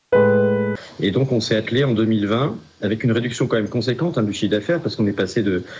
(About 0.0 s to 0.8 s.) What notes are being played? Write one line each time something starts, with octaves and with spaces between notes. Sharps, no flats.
A2 G#3 B4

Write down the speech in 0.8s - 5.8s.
Et donc, on s'est attelé en 2020 avec une réduction quand même conséquente hein, du chiffre d'affaires, parce qu'on est passé de,